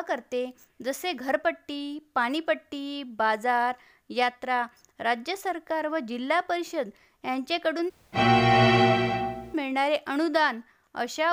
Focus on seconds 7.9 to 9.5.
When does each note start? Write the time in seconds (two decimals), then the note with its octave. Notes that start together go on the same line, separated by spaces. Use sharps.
8.15 B1 A#2 F#4 E5 G5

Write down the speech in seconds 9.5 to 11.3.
मिळणारे अनुदान अशा